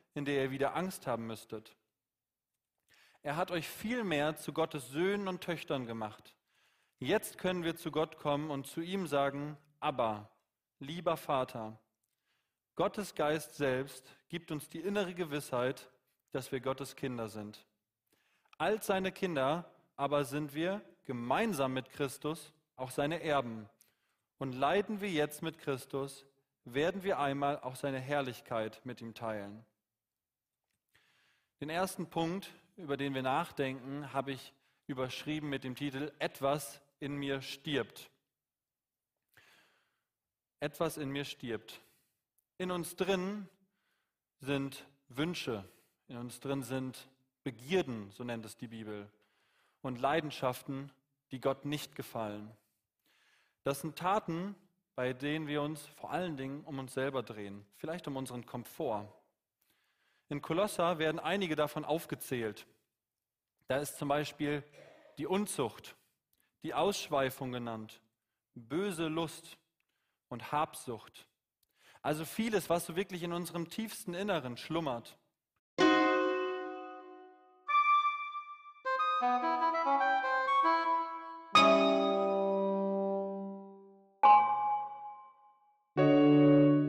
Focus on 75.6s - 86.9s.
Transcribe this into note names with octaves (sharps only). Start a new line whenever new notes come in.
D#4 F#4 C5
D6
C5
D#6
B3
E4
E4
E5
C#4
G5
C5
C#6
E4
G3 C#4 E4 C#5 D#6
G#5 C6
D3 F#4 C#5 D#5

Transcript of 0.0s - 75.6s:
in der ihr wieder Angst haben müsstet. Er hat euch vielmehr zu Gottes Söhnen und Töchtern gemacht. Jetzt können wir zu Gott kommen und zu ihm sagen, aber, lieber Vater, Gottes Geist selbst gibt uns die innere Gewissheit, dass wir Gottes Kinder sind. Als seine Kinder aber sind wir gemeinsam mit Christus auch seine Erben. Und leiden wir jetzt mit Christus, werden wir einmal auch seine Herrlichkeit mit ihm teilen. Den ersten Punkt, über den wir nachdenken, habe ich überschrieben mit dem Titel Etwas in mir stirbt. Etwas in mir stirbt. In uns drin sind Wünsche, in uns drin sind Begierden, so nennt es die Bibel, und Leidenschaften, die Gott nicht gefallen. Das sind Taten, bei denen wir uns vor allen Dingen um uns selber drehen, vielleicht um unseren Komfort. In Kolosser werden einige davon aufgezählt. Da ist zum Beispiel die Unzucht, die Ausschweifung genannt, böse Lust und Habsucht. Also vieles, was so wirklich in unserem tiefsten Inneren schlummert.